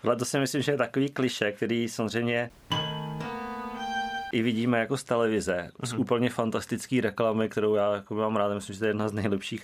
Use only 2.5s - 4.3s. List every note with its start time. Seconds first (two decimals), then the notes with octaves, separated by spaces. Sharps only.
2.72 D#3 A3 G#5 B5 F#7
3.20 A#3 B3
3.77 G5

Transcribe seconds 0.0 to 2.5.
Ale to si myslím, že je takový kliše, který samozřejmě